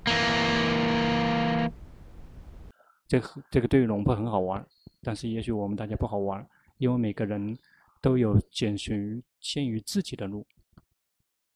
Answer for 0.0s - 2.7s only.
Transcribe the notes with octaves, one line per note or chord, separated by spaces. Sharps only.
E3 A#3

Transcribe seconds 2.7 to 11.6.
这个这个对于龙婆很好玩，但是也许我们大家不好玩。因为每个人都有拣选限于自己的路，